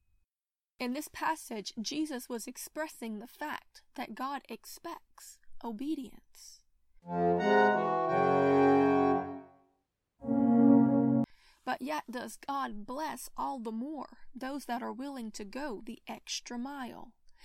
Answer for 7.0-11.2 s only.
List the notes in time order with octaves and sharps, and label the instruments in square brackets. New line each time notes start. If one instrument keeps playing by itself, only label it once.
[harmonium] F2 F3
C3 G#3 F#5 A#5
E3 F#4
F#2 C#3 F#3 F#4 G5
[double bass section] C3 A#3 C#4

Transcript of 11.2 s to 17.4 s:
But yet does God bless all the more those that are willing to go the extra mile.